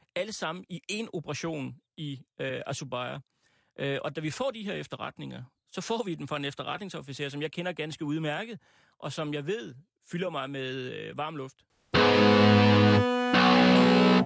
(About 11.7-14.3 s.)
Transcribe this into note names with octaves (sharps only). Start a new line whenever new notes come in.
E2 G#2 B3
B1
B2 G#3